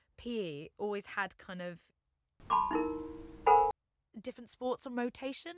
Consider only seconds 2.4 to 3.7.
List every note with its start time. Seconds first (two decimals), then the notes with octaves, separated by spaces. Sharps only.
2.50 A5 B5 C6 D6
2.71 D#4 E4 A#4
3.46 A4 A#4 C5 F#5 G#5 B5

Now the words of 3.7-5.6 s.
different sports on rotation.